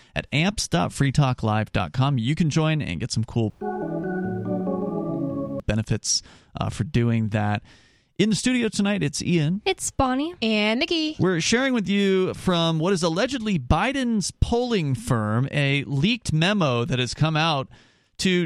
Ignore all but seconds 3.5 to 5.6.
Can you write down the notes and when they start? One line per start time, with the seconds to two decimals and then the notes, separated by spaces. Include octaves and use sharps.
3.61 G#3 F#4
3.82 E3 D4
4.03 F#3 F#4
4.24 A2
4.45 F#3 D4
4.67 G#3 C#4
4.82 D4
4.87 E3
4.98 D4
5.09 C#3 C#4
5.30 G#2